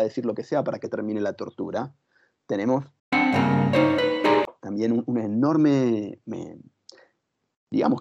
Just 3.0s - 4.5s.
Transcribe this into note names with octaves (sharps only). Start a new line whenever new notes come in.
C4 D4 F#5
G2 C#3 A#3
D#4 C5 C#5
B4
D#4 G4 G#4 D5 A#5 C6